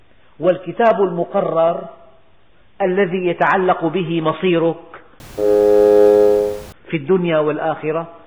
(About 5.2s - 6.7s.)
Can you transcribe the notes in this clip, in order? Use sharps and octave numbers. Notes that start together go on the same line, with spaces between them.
G#2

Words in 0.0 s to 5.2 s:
والكتاب المقرر الذي يتعلق به مصيرك